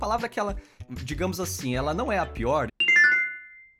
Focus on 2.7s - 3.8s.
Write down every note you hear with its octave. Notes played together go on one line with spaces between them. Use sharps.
F7
C7
A6
F#6
C7